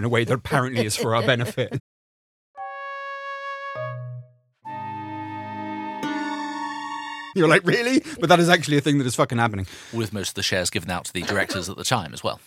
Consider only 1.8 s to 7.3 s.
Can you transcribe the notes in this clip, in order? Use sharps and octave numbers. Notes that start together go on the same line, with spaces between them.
C#5 G5
B2 D#5
G#2 C3 D#4 A5
D4 A#5 C#6 A6